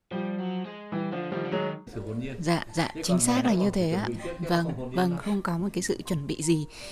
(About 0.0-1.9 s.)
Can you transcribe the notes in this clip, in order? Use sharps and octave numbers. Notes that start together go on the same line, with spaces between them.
F3 G3
F#3
G#3
E3 G3
D3 F3
D#3 F3 G3
D3
D#3 F#3 G#3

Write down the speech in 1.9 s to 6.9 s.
Dạ dạ chính xác là như thế ạ. Vâng vâng không có một cái sự chuẩn bị gì.